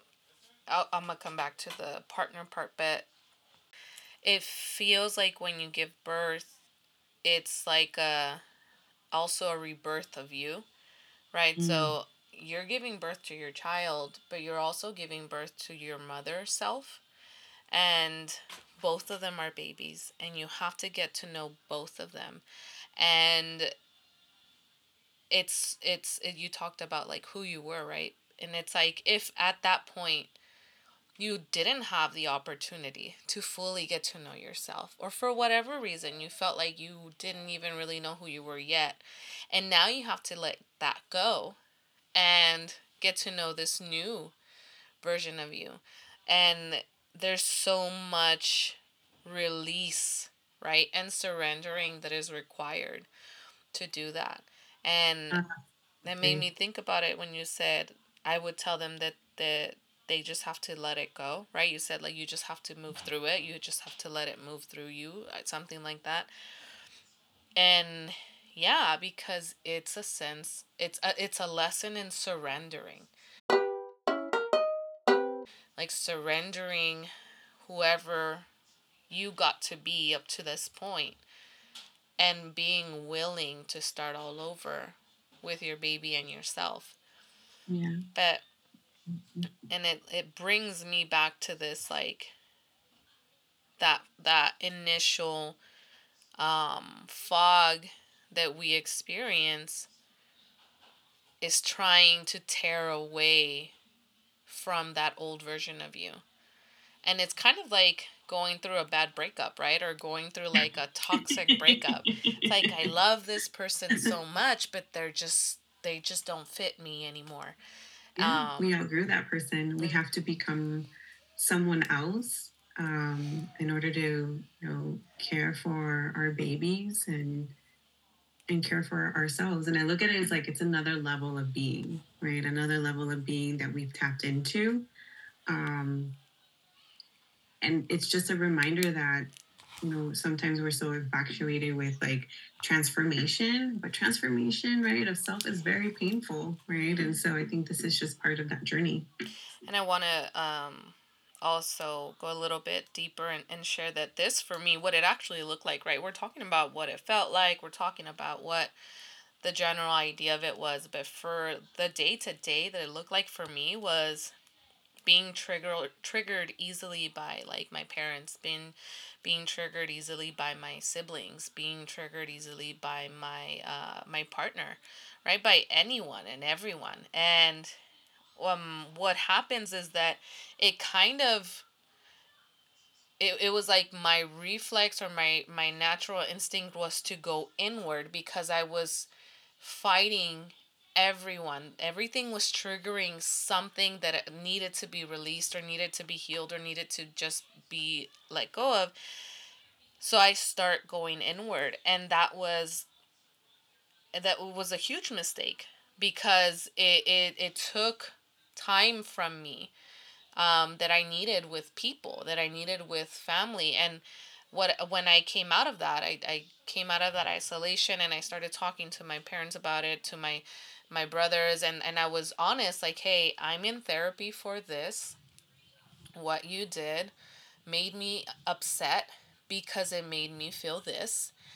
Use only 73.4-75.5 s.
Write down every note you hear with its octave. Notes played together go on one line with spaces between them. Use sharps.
G4 B4
C#4 E4
A#4
D#5
C4 G4 B4